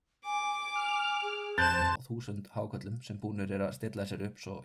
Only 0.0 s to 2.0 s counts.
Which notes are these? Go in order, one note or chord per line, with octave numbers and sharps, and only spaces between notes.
G#5 D6
F6
G#4
F2 C4 A5 C6 F#6 G6 A6 E7